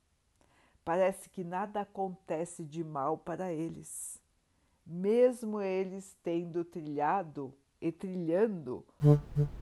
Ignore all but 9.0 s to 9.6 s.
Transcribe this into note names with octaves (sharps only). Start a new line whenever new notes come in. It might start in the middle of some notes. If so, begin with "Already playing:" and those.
D3
D3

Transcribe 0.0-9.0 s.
Parece que nada acontece de mal para eles, mesmo eles tendo trilhado e trilhando